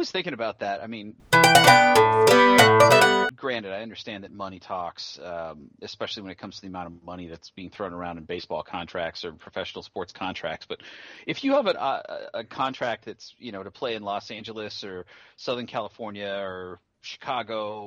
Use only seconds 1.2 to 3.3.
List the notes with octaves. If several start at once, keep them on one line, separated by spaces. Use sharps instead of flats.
E3
G5
F#5
B3 D4 G5
A2
G3 B3
A2 F#5
D5
G3 B3 E5
F#5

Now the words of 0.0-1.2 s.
was thinking about that. I mean,